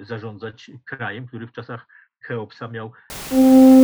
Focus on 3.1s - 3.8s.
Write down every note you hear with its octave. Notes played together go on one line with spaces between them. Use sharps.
C4